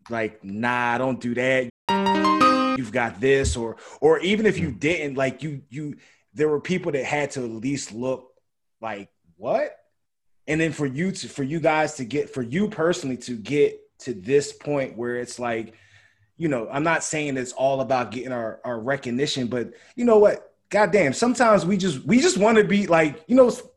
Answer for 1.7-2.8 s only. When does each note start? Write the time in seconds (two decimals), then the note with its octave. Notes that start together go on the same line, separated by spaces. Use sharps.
1.89 G3 A#5
2.06 A#5
2.15 D#4
2.24 C6
2.41 C4 D#6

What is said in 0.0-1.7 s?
Like nah don't do that.